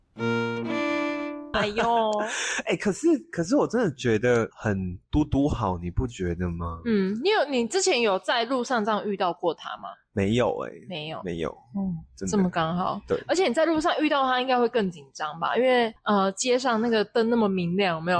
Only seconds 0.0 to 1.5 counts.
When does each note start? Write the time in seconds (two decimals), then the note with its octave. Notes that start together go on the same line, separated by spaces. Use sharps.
0.17 A#2 A#4
0.65 D4 E4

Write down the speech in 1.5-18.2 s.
哎呦，哎、可是可是我真的觉得很嘟嘟好，你不觉得吗？嗯，你有你之前有在路上这样遇到过他吗？没有哎、没有，没有，嗯，真的这么刚好。对而且你在路上遇到他，应该会更紧张吧？因为呃，街上那个灯那么明亮，有没有？